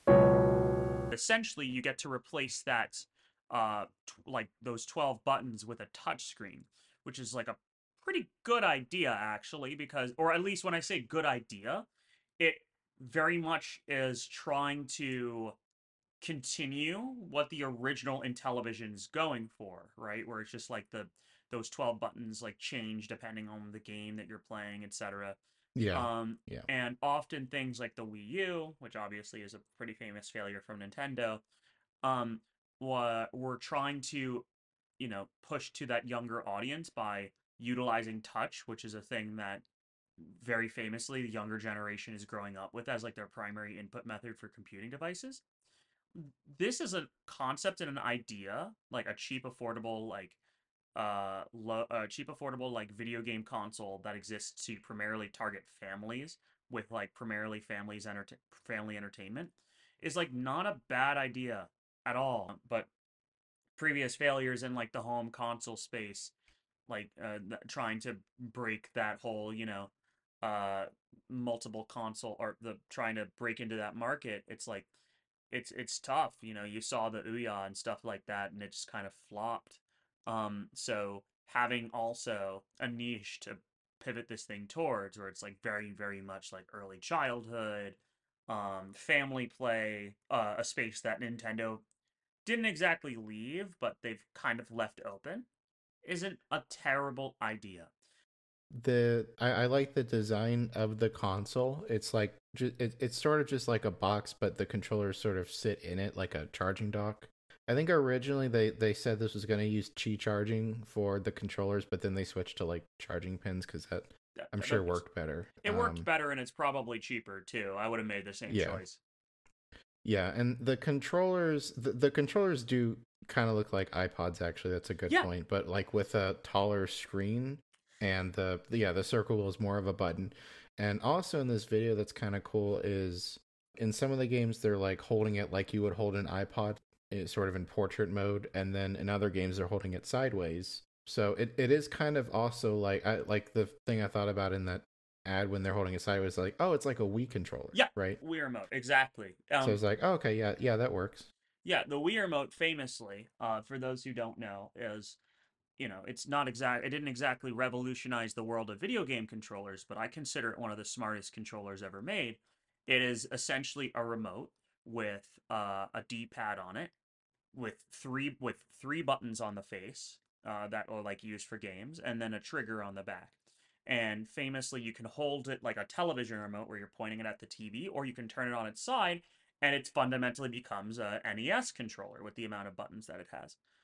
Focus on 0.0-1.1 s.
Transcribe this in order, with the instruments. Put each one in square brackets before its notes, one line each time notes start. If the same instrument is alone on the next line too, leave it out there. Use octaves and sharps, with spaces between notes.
[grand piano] C#2 B2 F#3 C#4 C#5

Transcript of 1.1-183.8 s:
essentially you get to replace that uh t- like those 12 buttons with a touch screen, which is like a pretty good idea actually because or at least when I say good idea, it very much is trying to continue what the original Intellivision's going for, right? Where it's just like the those 12 buttons like change depending on the game that you're playing, etc. yeah. Um, yeah. and often things like the Wii U, which obviously is a pretty famous failure from Nintendo, um, were trying to, you know, push to that younger audience by utilizing touch, which is a thing that very famously the younger generation is growing up with as like their primary input method for computing devices. This is a concept and an idea, like a cheap, affordable, like uh, low, uh cheap, affordable like video game console that exists to primarily target families with like primarily families enter- family entertainment is like not a bad idea at all. But previous failures in like the home console space, like uh, th- trying to break that whole, you know, uh, multiple console or the trying to break into that market, it's like it's it's tough. You know, you saw the Ouya and stuff like that, and it just kind of flopped. Um, so having also a niche to pivot this thing towards, where it's like very, very much like early childhood, um, family play, uh, a space that Nintendo didn't exactly leave, but they've kind of left open, isn't a terrible idea. The I, I like the design of the console. It's like ju- it, it's sort of just like a box, but the controllers sort of sit in it like a charging dock. I think originally they they said this was going to use Qi charging for the controllers, but then they switched to like charging pins because that That- I'm sure worked better. It worked Um, better and it's probably cheaper too. I would have made the same Yeah. choice. Yeah, and the controllers the, the controllers do kind of look like iPods actually. That's a good Yeah. point, but like with a taller screen and the yeah, the circle wheel is more of a button. And also in this video that's kind of cool is in some of the games they're like holding it like you would hold an iPod, eh, sort of in portrait mode, and then in other games they're holding it sideways. So it, it is kind of also like I like the thing I thought about in that ad when they're holding it sideways like, oh, it's like a Wii controller. Yeah. Right? Wii remote, exactly. Um, so it's like, oh, okay, yeah, yeah, that works. Yeah, the Wii remote famously, uh, for those who don't know, is you know, it's not exact it didn't exactly revolutionize the world of video game controllers, but I consider it one of the smartest controllers ever made. It is essentially a remote with uh, a D-pad on it, with three with three buttons on the face uh, that are like used for games, and then a trigger on the back. And famously, you can hold it like a television remote where you're pointing it at the TV, or you can turn it on its side, and it fundamentally becomes a NES controller with the amount of buttons that it has.